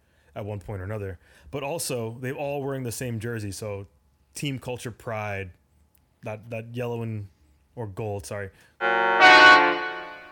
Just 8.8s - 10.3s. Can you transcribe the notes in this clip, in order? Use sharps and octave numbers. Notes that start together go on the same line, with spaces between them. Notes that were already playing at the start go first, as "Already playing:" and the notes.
Already playing: A#2 F#3
D3 F3 D#4 F#4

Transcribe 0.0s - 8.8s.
at one point or another. But also, they're all wearing the same jersey. So, team culture pride, that, that yellow and, or gold, sorry,